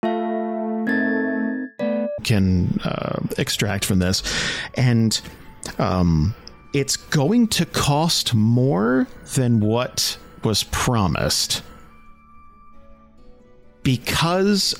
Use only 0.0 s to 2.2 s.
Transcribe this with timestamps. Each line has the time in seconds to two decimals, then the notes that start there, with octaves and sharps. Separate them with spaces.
0.03 A3 F4 E5 F5
0.87 C4 D#4 A#4 G#6 A6
1.79 A3 B3 B4 D5